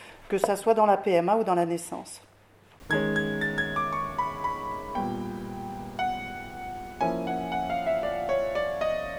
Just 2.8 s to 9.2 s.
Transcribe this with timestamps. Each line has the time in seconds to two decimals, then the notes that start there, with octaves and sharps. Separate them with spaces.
2.89 D#3 G#3 C#4 G#6
3.16 G#6
3.41 A6
3.58 G#6
3.76 D6
3.93 C#6
4.18 B5
4.44 B5
4.95 A#2 G3 B3 G5
5.99 F#5
7.01 F3 A#3 C#4 E4 G#5
7.27 F#5
7.52 F#5
7.70 F5
7.87 E5
8.03 D5
8.29 C#5
8.55 D5
8.81 D#5